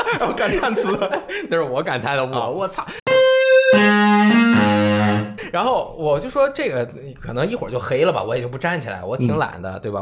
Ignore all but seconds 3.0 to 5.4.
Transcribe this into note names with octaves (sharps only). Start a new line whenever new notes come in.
C5
G#3
A#3
G#2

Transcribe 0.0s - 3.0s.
后感叹词，那是我感叹的，我我操！